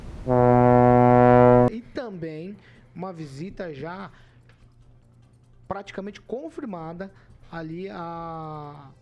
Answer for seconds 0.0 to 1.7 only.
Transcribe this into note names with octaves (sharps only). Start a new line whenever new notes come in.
B2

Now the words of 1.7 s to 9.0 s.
e também uma visita já praticamente confirmada ali a